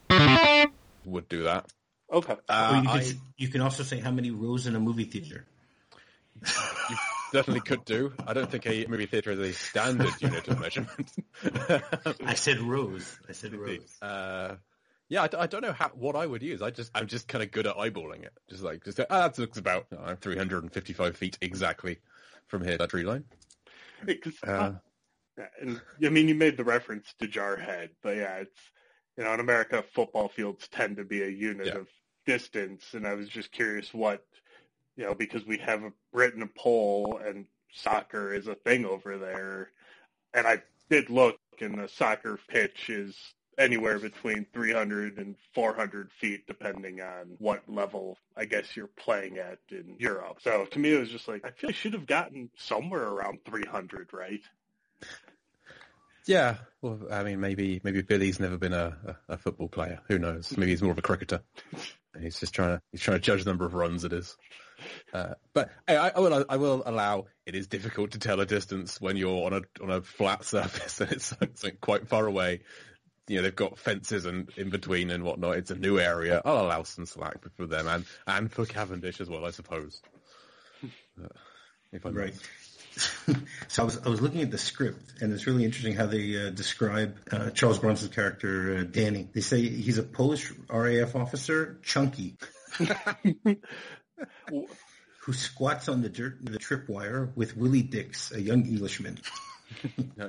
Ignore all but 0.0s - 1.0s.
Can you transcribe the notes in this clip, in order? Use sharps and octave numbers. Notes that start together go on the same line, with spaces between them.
F#3
D3
C3
E4
D4